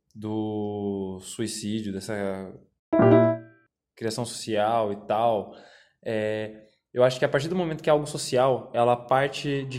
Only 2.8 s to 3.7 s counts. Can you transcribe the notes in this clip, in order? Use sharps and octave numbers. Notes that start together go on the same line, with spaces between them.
E4
A#2 G4
E4